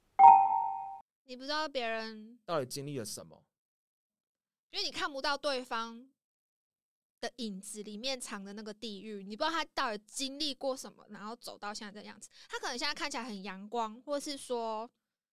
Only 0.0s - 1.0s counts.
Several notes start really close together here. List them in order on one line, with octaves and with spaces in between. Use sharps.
G5 A#5 A5